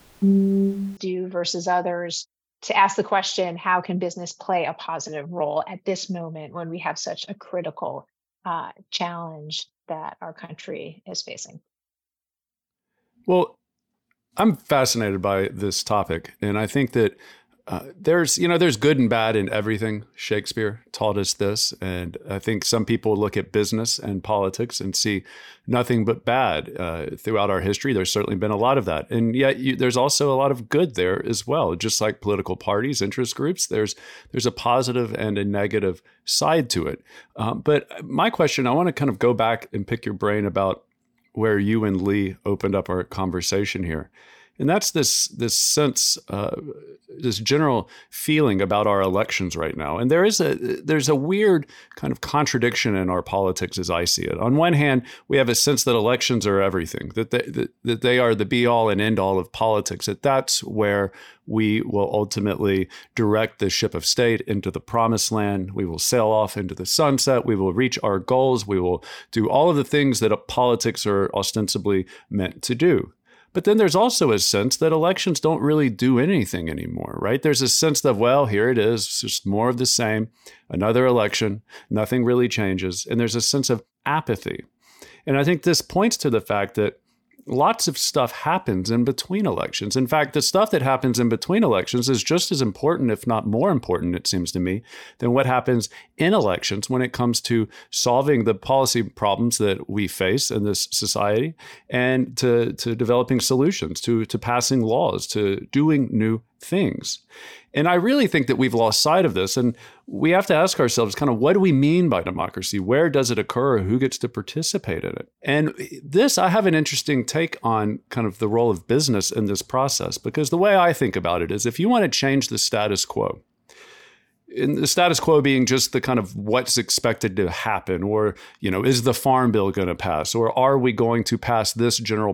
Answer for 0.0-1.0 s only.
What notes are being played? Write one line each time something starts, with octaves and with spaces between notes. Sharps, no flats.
G3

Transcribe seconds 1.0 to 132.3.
do versus others to ask the question how can business play a positive role at this moment when we have such a critical uh, challenge that our country is facing? Well i'm fascinated by this topic and i think that uh, there's you know there's good and bad in everything. Shakespeare taught us this and i think some people look at business and politics and see nothing but bad uh, throughout our history. There's certainly been a lot of that. And yet you, there's also a lot of good there as well just like political parties interest groups. There's there's a positive and a negative side to it. Um, but my question i want to kind of go back and pick your brain about where you and lee opened up our conversation here and that's this this sense, uh, this general feeling about our elections right now. And there is a there's a weird kind of contradiction in our politics as I see it. On one hand, we have a sense that elections are everything, that they, that, that they are the be all and end all of politics. That that's where we will ultimately direct the ship of state into the promised land. We will sail off into the sunset. We will reach our goals. We will do all of the things that politics are ostensibly meant to do. But then there's also a sense that elections don't really do anything anymore, right? There's a sense that, well, here it is, just more of the same, another election, nothing really changes. And there's a sense of apathy. And I think this points to the fact that lots of stuff happens in between elections. In fact, the stuff that happens in between elections is just as important, if not more important, it seems to me, than what happens in elections when it comes to solving the policy problems that we face in this society and to, to developing solutions, to, to passing laws, to doing new things. And I really think that we've lost sight of this. And we have to ask ourselves kind of what do we mean by democracy? Where does it occur? Who gets to participate in it? And this, I have an interesting take on kind of the role of business in this process because the way I think about it is if you want to change the status quo, in the status quo being just the kind of what's expected to happen or you know is the farm bill going to pass or are we going to pass this general